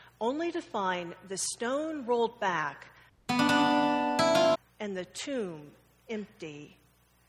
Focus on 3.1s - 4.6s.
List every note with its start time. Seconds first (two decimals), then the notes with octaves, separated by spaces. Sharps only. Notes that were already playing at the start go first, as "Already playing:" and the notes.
3.29 B3
3.39 D4
3.49 D4
4.19 E4
4.35 F4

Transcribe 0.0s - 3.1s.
only to find the stone rolled back